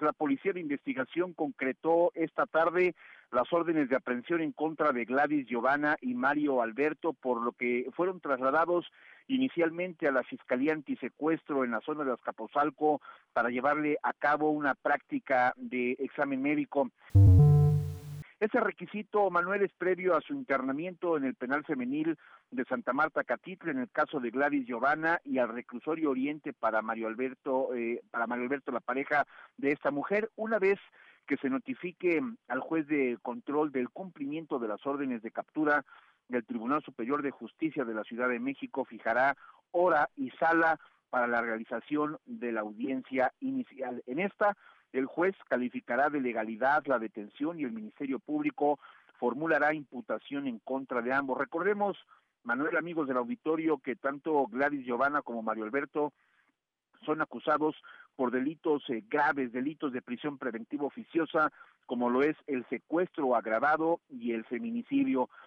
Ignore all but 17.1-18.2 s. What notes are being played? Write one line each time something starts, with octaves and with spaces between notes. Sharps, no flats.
G2
F#2
D3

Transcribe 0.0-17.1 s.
La Policía de Investigación concretó esta tarde las órdenes de aprehensión en contra de Gladys Giovanna y Mario Alberto, por lo que fueron trasladados inicialmente a la Fiscalía Antisecuestro en la zona de Azcapotzalco para llevarle a cabo una práctica de examen médico.